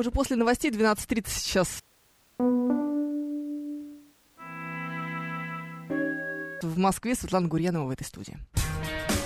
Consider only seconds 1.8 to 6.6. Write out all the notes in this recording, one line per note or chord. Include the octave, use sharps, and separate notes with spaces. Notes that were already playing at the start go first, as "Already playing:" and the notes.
B3
D4
E3 A#3 C4 E4
C#4 D#4 G4 C#5